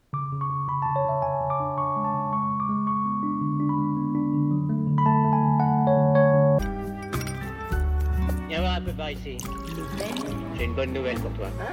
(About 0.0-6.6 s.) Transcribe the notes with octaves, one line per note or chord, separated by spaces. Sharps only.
C#3 D6
C#3
C#6
C#3
C#3 B5
C#3 A5
C#5
C#3 E5
C#3 G#5
C#3
D6
D4
C#3 C#6
G#3
A5
C#3
G#3 C#6
G#3
D6
G#3
G#3 C#6
B3
D4
D3
D4
B5
G#3
B3
D4
D3
F#3
A3
D3
B5
A3 A5
A3
G#5
D3
A3 F#5
A3
C#5
D3
A3 C#5
D3